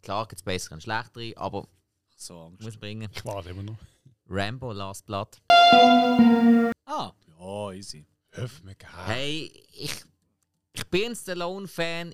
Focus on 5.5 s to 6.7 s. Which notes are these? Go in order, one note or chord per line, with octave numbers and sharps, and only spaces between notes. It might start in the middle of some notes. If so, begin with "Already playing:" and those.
Already playing: F5
B3
A#3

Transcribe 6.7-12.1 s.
Ah, ja, easy. Öff mir. Hey, ich, ich bin ein Stallone-Fan.